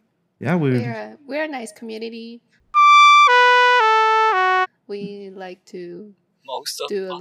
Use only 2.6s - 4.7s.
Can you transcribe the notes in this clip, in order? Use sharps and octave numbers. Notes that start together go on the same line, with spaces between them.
D6
B4
A4
F#4